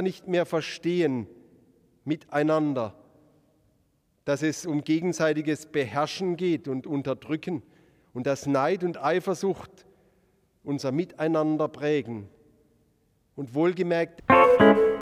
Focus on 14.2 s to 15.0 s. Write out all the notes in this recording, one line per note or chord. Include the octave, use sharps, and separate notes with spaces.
C4 F4 A4 C5 C#5
B4
G#3 C#4 E4 A4
A4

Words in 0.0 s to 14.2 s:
nicht mehr verstehen miteinander, dass es um gegenseitiges Beherrschen geht und Unterdrücken und dass Neid und Eifersucht unser Miteinander prägen. Und wohlgemerkt,